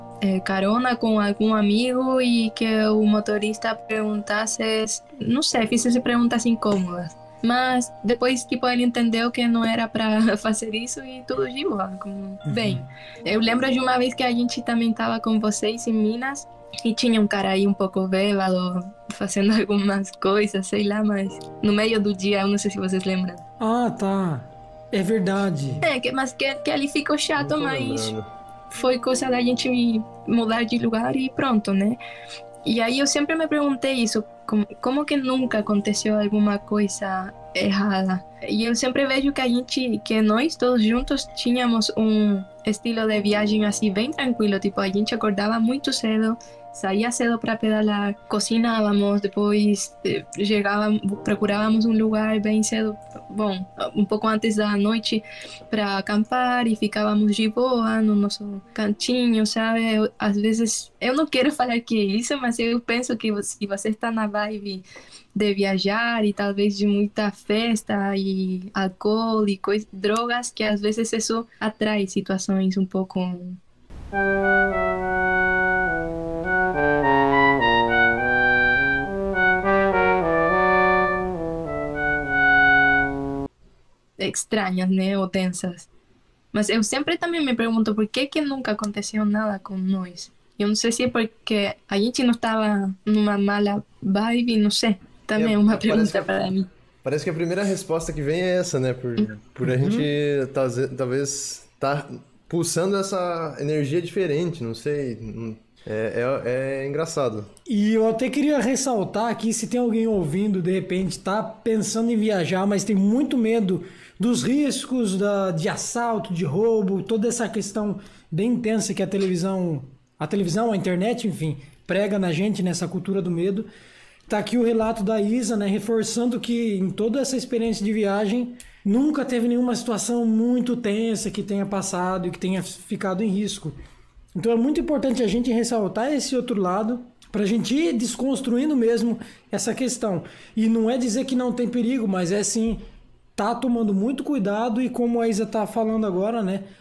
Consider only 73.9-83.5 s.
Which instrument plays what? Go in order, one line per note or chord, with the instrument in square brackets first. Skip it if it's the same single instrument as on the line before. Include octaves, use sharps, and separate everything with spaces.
[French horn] G3 [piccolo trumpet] G5
[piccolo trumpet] F#5
[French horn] F#3 [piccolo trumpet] E5
[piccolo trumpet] F#5
[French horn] E3
[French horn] F#3 [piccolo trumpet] F#5
[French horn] D3 [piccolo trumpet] G5
[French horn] C#3 [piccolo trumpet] A#5
[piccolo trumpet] B5
[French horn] A#2 [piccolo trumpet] A#5
[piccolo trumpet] F#5
[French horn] B2 [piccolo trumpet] G5
[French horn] C#3
G3
[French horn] F#3 [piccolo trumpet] F#5
[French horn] G3 [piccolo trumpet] G4
[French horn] F#3 [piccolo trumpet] A#4
[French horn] E3 [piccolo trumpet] D5
[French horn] F#3
F#3
E3
[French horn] D3 [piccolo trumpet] E5
[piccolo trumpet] F#5
[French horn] C#3 [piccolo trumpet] F#5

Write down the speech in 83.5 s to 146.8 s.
estranhas, né, ou tensas. Mas eu sempre também me pergunto por que que nunca aconteceu nada com nós. Eu não sei se é porque a gente não estava numa mala vibe, não sei. Também é uma pergunta para mim. Parece que a primeira resposta que vem é essa, né? Por, por a uhum. gente talvez tá pulsando essa energia diferente, não sei. É, é, é, engraçado. E eu até queria ressaltar aqui, se tem alguém ouvindo, de repente, tá pensando em viajar, mas tem muito medo dos riscos da, de assalto, de roubo, toda essa questão bem intensa que a televisão, a televisão, a internet, enfim, prega na gente nessa cultura do medo. Tá aqui o relato da Isa, né, reforçando que em toda essa experiência de viagem nunca teve nenhuma situação muito tensa que tenha passado e que tenha ficado em risco. Então é muito importante a gente ressaltar esse outro lado para a gente ir desconstruindo mesmo essa questão. E não é dizer que não tem perigo, mas é sim tá tomando muito cuidado e como a Isa tá falando agora, né?